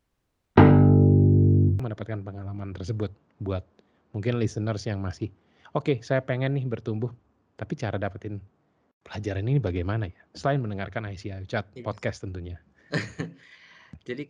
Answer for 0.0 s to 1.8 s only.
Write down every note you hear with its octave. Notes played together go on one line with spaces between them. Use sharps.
G1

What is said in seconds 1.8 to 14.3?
mendapatkan pengalaman tersebut buat mungkin listeners yang masih oke, okay, saya pengen nih bertumbuh, tapi cara dapetin pelajaran ini bagaimana ya? Selain mendengarkan ICI Chat iya. podcast tentunya. Jadi